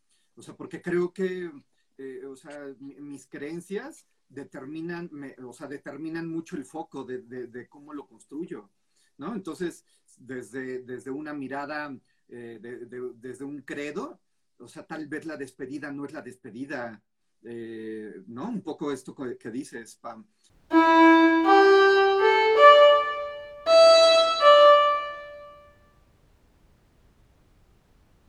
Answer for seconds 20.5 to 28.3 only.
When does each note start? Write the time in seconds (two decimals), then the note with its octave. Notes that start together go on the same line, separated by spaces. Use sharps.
20.72 E4
21.46 G4
22.20 A4
22.57 D5
23.68 E5
24.41 D5